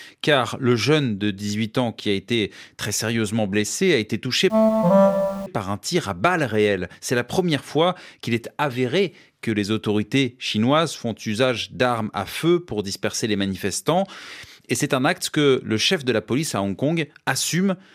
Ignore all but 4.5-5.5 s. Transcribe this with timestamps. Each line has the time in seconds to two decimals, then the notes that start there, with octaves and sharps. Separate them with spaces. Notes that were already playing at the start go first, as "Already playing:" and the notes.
4.52 A3
4.71 A3
4.83 F3
4.90 G3